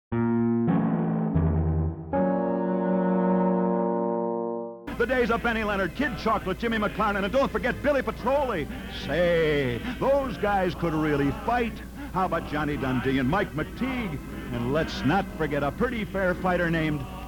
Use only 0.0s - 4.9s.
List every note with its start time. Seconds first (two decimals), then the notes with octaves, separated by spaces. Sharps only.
0.12 A#2
0.67 E3 F#3 A3 C#4
1.35 E2 D#3 E3
2.13 A#2 F#3 C#4